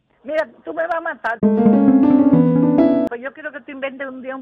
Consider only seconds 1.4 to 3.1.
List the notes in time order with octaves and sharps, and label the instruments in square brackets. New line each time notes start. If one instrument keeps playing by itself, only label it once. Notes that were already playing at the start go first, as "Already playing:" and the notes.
[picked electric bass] G#3 [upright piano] A3
[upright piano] A#3
[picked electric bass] G#3
[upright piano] C#4
[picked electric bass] C4
[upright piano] D4
[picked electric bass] C4
[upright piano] C#4
[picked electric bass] E3 [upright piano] B3
[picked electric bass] C#4
[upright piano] D4
[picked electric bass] C#4 [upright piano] E4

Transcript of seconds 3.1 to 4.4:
pero yo quiero que tú inventes un día un